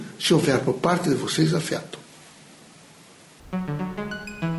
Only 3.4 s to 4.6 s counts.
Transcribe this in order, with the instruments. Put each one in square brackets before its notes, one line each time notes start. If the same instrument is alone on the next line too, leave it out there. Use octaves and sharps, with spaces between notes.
[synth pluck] F#3
D3
F#3
G#3
F#6
D#7
E3